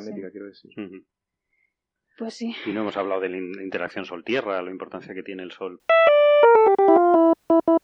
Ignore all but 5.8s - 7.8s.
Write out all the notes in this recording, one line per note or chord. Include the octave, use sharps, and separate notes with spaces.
E5
D5
A#4
A4
G4
G4
E4
F4
E4
E4
E4